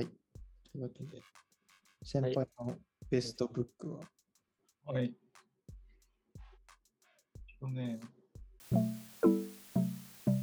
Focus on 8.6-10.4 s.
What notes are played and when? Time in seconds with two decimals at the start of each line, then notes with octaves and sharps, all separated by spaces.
8.71 B2 F#3 A3
9.23 G3 B3 E4 A4
9.76 C3 F#3 A3
10.27 C3 G3